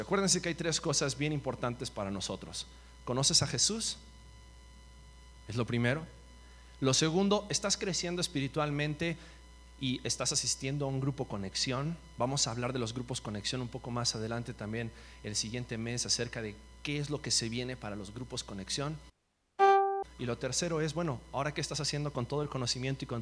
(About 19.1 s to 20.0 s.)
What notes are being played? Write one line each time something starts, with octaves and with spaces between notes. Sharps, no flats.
G4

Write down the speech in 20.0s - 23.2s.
Y lo tercero es, bueno, ahora qué estás haciendo con todo el conocimiento y con